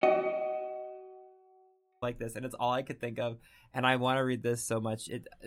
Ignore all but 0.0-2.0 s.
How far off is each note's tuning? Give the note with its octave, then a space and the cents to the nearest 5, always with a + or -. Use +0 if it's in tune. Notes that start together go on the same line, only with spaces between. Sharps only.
F#4 +30 D#5 +0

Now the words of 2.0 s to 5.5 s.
like this and it's all i could think of and i want to read this so much it